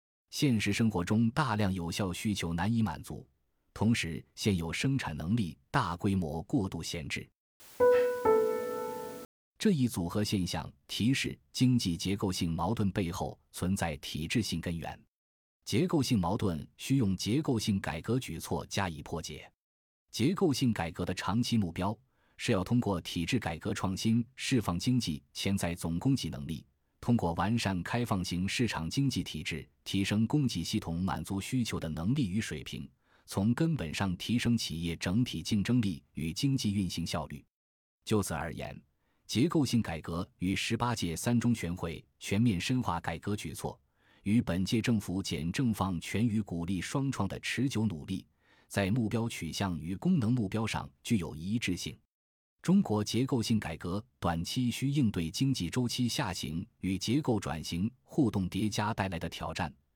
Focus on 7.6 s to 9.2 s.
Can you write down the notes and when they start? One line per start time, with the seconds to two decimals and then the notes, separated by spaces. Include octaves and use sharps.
7.80 B4
8.25 A4